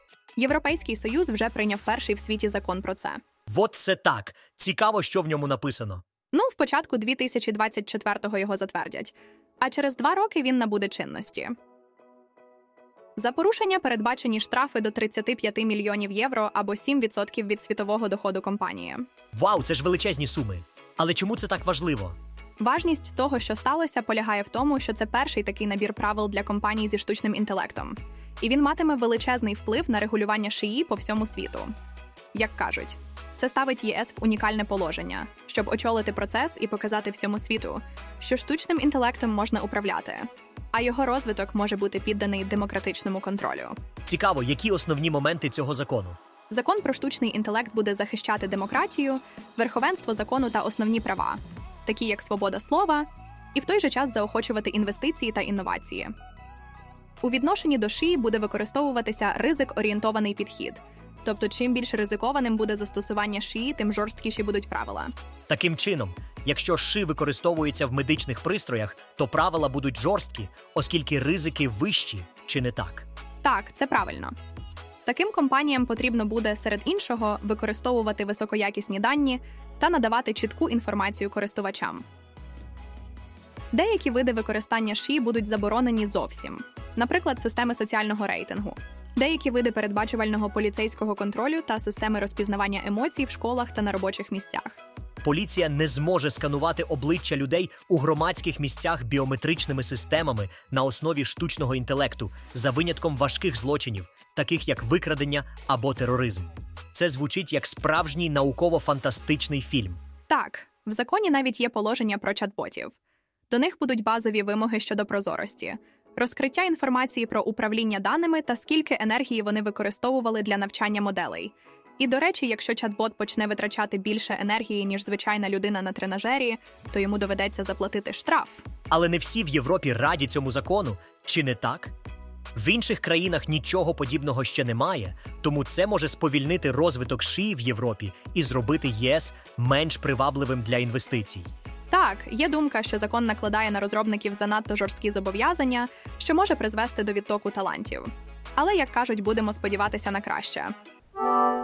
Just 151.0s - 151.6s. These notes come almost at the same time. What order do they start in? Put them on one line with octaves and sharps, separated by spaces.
G4 A4 B3 D5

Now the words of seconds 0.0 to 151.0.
Європейський Союз вже прийняв перший в світі закон про це. От це так. Цікаво, що в ньому написано. Ну, в початку 2024-го його затвердять, а через два роки він набуде чинності. За порушення передбачені штрафи до 35 мільйонів євро або 7% від світового доходу компанії. Вау, це ж величезні суми. Але чому це так важливо? Важність того, що сталося, полягає в тому, що це перший такий набір правил для компаній зі штучним інтелектом, і він матиме величезний вплив на регулювання шиї по всьому світу. Як кажуть, це ставить ЄС в унікальне положення, щоб очолити процес і показати всьому світу, що штучним інтелектом можна управляти, а його розвиток може бути підданий демократичному контролю. Цікаво, які основні моменти цього закону. Закон про штучний інтелект буде захищати демократію, верховенство закону та основні права, такі як свобода слова, і в той же час заохочувати інвестиції та інновації. У відношенні до шиї буде використовуватися ризик орієнтований підхід. Тобто, чим більш ризикованим буде застосування шиї, тим жорсткіші будуть правила. Таким чином, якщо ши використовується в медичних пристроях, то правила будуть жорсткі, оскільки ризики вищі, чи не так? Так, це правильно. Таким компаніям потрібно буде серед іншого використовувати високоякісні дані та надавати чітку інформацію користувачам. Деякі види використання ші будуть заборонені зовсім, наприклад, системи соціального рейтингу, деякі види передбачувального поліцейського контролю та системи розпізнавання емоцій в школах та на робочих місцях. Поліція не зможе сканувати обличчя людей у громадських місцях біометричними системами на основі штучного інтелекту за винятком важких злочинів, таких як викрадення або тероризм. Це звучить як справжній науково-фантастичний фільм. Так, в законі навіть є положення про чат-ботів. До них будуть базові вимоги щодо прозорості, розкриття інформації про управління даними та скільки енергії вони використовували для навчання моделей. І до речі, якщо чат-бот почне витрачати більше енергії, ніж звичайна людина на тренажері, то йому доведеться заплатити штраф. Але не всі в Європі раді цьому закону, чи не так? В інших країнах нічого подібного ще немає, тому це може сповільнити розвиток шиї в Європі і зробити ЄС менш привабливим для інвестицій. Так, є думка, що закон накладає на розробників занадто жорсткі зобов'язання, що може призвести до відтоку талантів. Але як кажуть, будемо сподіватися на краще.